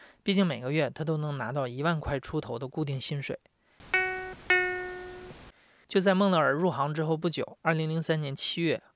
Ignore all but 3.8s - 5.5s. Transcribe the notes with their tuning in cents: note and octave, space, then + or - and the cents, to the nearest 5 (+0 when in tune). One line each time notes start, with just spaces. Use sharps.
F#4 +10
F#4 -30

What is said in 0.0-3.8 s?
毕竟每个月他都能拿到一万块出头的固定薪水。